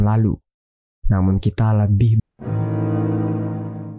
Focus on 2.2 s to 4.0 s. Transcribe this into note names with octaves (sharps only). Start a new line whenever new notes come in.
A1 D#3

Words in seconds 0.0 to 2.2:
lalu. Namun kita lebih